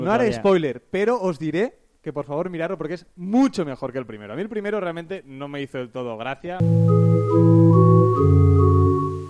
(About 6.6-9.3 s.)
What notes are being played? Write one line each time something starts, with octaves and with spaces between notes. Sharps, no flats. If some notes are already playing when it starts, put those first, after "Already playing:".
Already playing: A2 E3
G#4
A2 E3 E4
F#4
F#2 D3 G#4
F#4